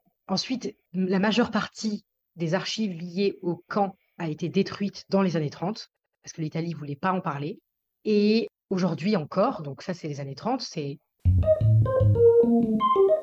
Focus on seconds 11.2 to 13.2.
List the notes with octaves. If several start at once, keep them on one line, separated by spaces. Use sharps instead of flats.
F#2
D#5
A2
C5
G#2
A#4
A#3
A3
C6
G4
D#5